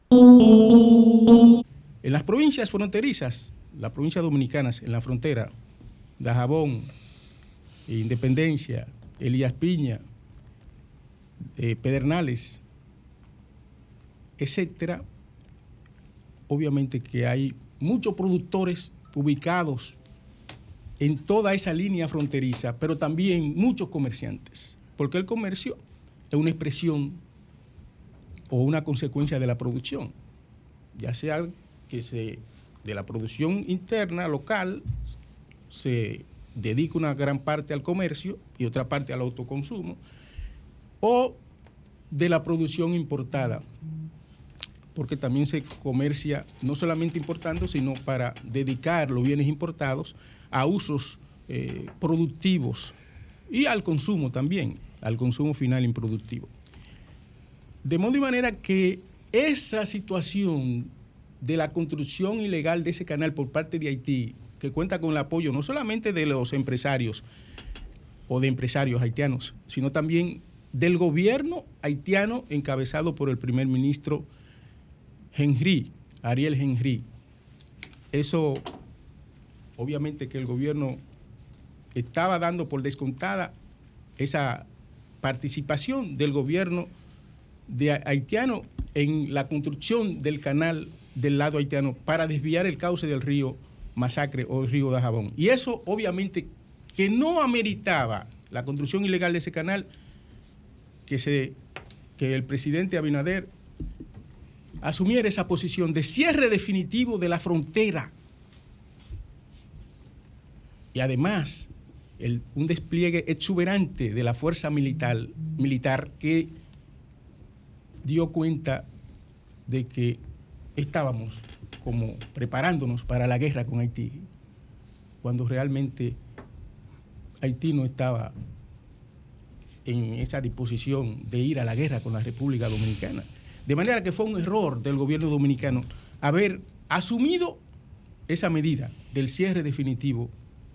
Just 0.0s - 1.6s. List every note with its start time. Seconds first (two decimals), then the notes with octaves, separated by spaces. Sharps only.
0.12 B3
0.40 A3
0.70 A#3
1.27 A#3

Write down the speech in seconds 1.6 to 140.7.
en las provincias fronterizas, las provincias dominicanas en la frontera, Dajabón, Independencia, Elías Piña, eh, Pedernales, etcétera, obviamente que hay muchos productores ubicados en toda esa línea fronteriza, pero también muchos comerciantes, porque el comercio es una expresión o una consecuencia de la producción, ya sea que se de la producción interna local se dedica una gran parte al comercio y otra parte al autoconsumo, o de la producción importada, porque también se comercia no solamente importando, sino para dedicar los bienes importados a usos eh, productivos y al consumo también, al consumo final improductivo. De modo y manera que esa situación de la construcción ilegal de ese canal por parte de Haití, que cuenta con el apoyo no solamente de los empresarios o de empresarios haitianos, sino también del gobierno haitiano encabezado por el primer ministro Henry, Ariel Henry. Eso, obviamente que el gobierno estaba dando por descontada esa participación del gobierno de haitiano en la construcción del canal del lado haitiano para desviar el cauce del río Masacre o río Dajabón. Y eso obviamente que no ameritaba la construcción ilegal de ese canal que, se, que el presidente Abinader asumiera esa posición de cierre definitivo de la frontera. Y además, el- un despliegue exuberante de la fuerza militar, militar que dio cuenta de que estábamos como preparándonos para la guerra con Haití, cuando realmente Haití no estaba en esa disposición de ir a la guerra con la República Dominicana. De manera que fue un error del gobierno dominicano haber asumido esa medida del cierre definitivo